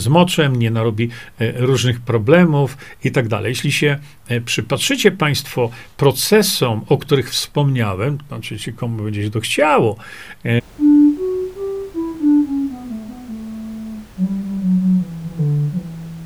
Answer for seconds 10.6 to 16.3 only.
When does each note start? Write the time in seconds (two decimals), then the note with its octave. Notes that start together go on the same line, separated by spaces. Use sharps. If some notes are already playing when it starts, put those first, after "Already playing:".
10.78 D4
11.17 F#4
11.55 G4
11.94 E4
12.19 D4
12.45 C#4
12.70 B3
12.89 A3
13.08 B3
13.27 A3
14.17 F#3
14.24 G3
14.43 G3
14.61 F#3
14.81 F#3
15.00 E3
15.28 E3
15.39 D3
15.72 F#3
15.76 E3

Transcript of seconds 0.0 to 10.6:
z moczem, nie narobi y, różnych problemów i tak dalej. Jeśli się y, przypatrzycie Państwo procesom, o których wspomniałem, znaczy komu będzie się to chciało,